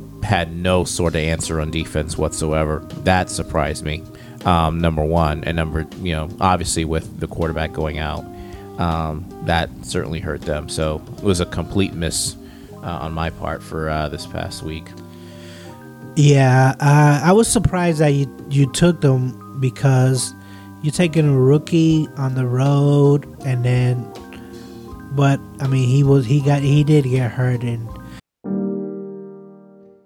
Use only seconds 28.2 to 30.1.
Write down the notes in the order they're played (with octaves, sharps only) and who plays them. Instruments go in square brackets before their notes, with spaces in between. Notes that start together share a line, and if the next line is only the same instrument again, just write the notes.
[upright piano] D#3 G3 A#3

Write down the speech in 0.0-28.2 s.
had no sort of answer on defense whatsoever. That surprised me. Um, number one, and number, you know, obviously with the quarterback going out, um, that certainly hurt them. So it was a complete miss uh, on my part for uh, this past week. Yeah, uh, I was surprised that you you took them because you're taking a rookie on the road, and then, but I mean, he was he got he did get hurt, and